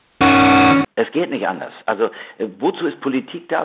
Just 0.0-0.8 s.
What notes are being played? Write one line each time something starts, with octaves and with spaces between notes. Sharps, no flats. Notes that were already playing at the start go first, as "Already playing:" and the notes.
D#3 C#4 F#4